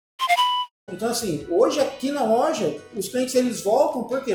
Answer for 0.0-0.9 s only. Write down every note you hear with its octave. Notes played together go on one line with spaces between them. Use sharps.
C6
F5
B5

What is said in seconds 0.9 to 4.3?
Então assim, hoje aqui na loja, os clientes eles voltam por quê?